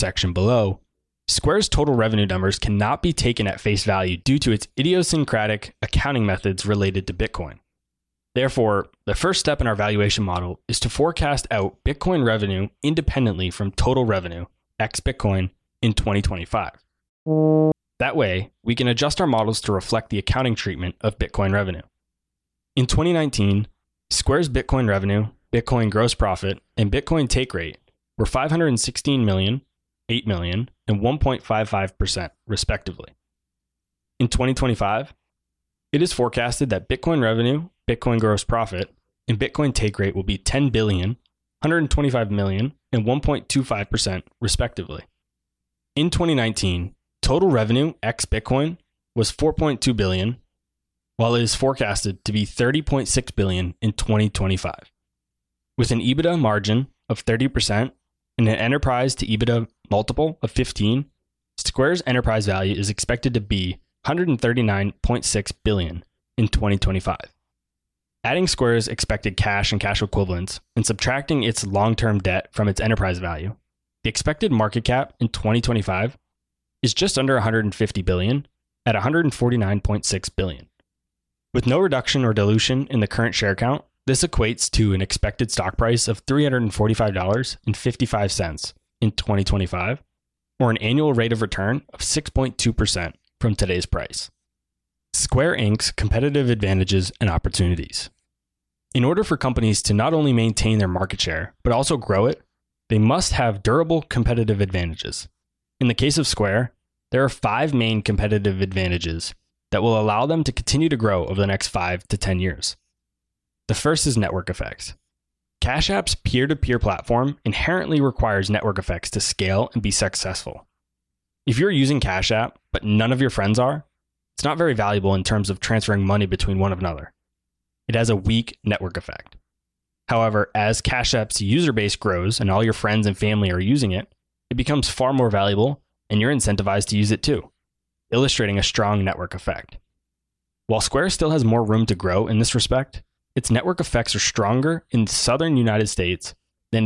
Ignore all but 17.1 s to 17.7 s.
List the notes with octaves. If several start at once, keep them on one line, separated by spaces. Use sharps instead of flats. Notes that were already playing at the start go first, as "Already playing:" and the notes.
D#3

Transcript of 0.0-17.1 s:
section below, Square's total revenue numbers cannot be taken at face value due to its idiosyncratic accounting methods related to Bitcoin. Therefore, the first step in our valuation model is to forecast out Bitcoin revenue independently from total revenue, ex Bitcoin, in 2025.